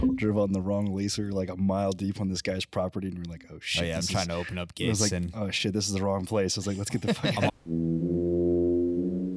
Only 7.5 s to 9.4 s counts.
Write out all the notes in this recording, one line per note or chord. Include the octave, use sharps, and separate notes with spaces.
E2
F2
F#2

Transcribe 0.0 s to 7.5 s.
drove on the wrong lease. We were like a mile deep on this guy's property, and we are like, "Oh, oh shit!" Oh yeah, I'm this trying to open up gates like, and "Oh shit, this is the wrong place." I was like, "Let's get the fuck." I'm out.